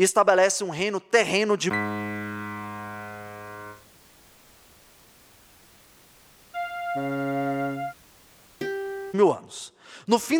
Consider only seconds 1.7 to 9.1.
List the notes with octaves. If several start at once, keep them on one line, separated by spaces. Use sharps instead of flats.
G#2 B6
F5
C#3
G4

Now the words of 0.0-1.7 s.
estabelece um reino terreno de